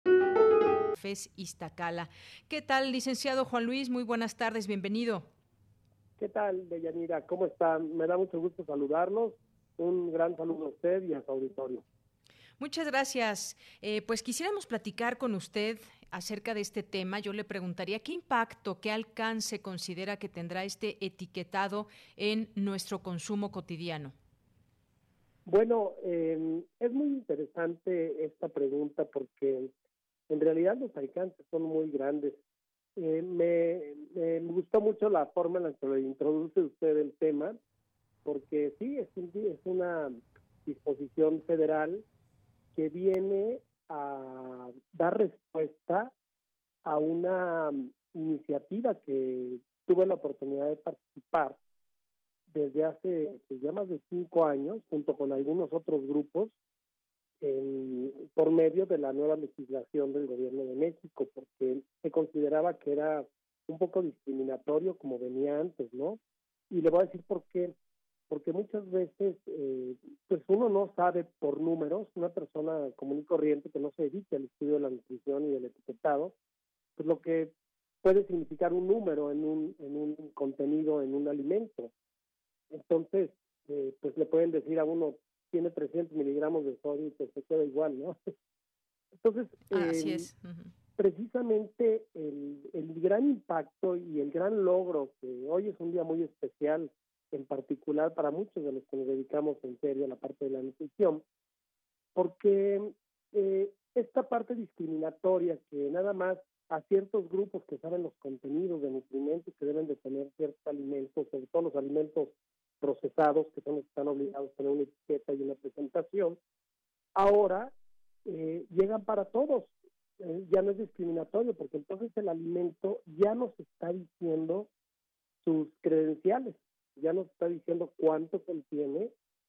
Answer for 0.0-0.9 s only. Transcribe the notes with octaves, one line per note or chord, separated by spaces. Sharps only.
F#4
G4
A4
G#4
G#4
G4